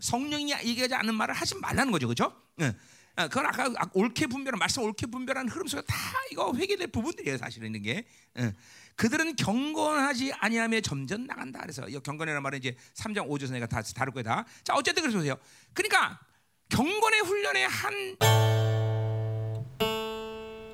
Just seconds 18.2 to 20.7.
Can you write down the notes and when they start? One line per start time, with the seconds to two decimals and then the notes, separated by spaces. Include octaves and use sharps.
18.21 A2 D5 G5 A5 C6 C#6
19.80 A3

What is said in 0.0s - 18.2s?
성령이 얘기하지 않는 말을 하지 말라는 거죠, 그렇죠? 네. 어, 그건 아까 옳게 분별한 말씀 옳게 분별한 흐름 속에 다 이거 회개될 부분들이에요 사실은 이게 어. 그들은 경건하지 아니하며 점점 나간다 그래서 이 경건이라는 말은 이제 3장 5절에서 내가 다 다룰 거다 자 어쨌든 그래서 보세요 그러니까 경건의 훈련의 한